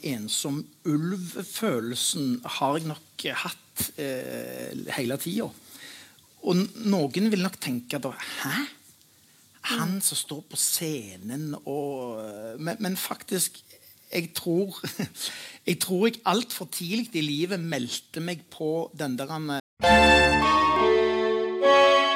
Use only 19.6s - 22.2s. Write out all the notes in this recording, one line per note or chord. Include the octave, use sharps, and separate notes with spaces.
D2 C5 F5 A5
D#4 C#6
A3 F#4
C#4 C#5 E5